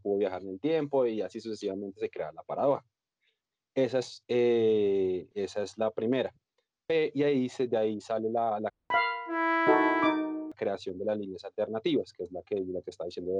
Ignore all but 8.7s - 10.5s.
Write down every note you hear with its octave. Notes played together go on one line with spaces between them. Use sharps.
F5 B5
E4
D#4 F#4 A4
D#4 D6